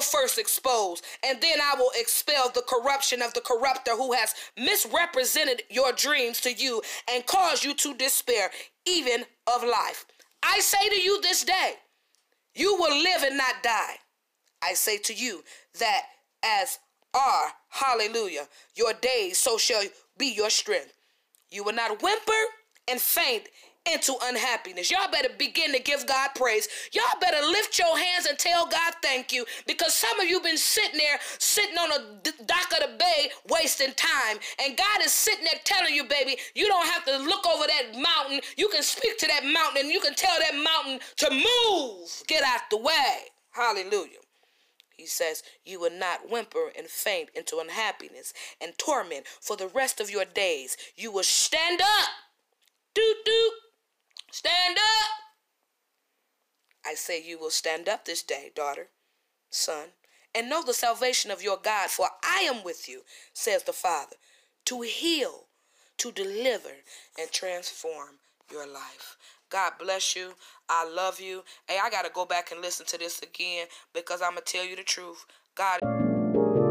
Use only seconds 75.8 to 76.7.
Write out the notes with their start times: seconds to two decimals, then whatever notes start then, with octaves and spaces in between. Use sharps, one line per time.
75.82 A#2 A3 C#4 C#5 D5 F5
75.99 F3 G3 A3 B3 D4
76.16 A3
76.34 D4 G4 G#4 A#4 C#5
76.53 A#2 C#3 B3 F4 A4 D5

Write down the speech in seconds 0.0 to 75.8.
first expose and then I will expel the corruption of the corrupter who has misrepresented your dreams to you and caused you to despair, even of life. I say to you this day, you will live and not die. I say to you that as are, hallelujah, your days, so shall be your strength. You will not whimper and faint into unhappiness. Y'all better begin to give God praise. Y'all better lift your hands and tell God thank you because some of you been sitting there, sitting on a dock of the bay, wasting time. And God is sitting there telling you, baby, you don't have to look over that mountain. You can speak to that mountain and you can tell that mountain to move. Get out the way. Hallelujah. He says, You will not whimper and faint into unhappiness and torment for the rest of your days. You will stand up. Doot, doot. Stand up. I say, You will stand up this day, daughter, son, and know the salvation of your God, for I am with you, says the Father, to heal, to deliver, and transform your life. God bless you. I love you. Hey, I got to go back and listen to this again because I'm going to tell you the truth. God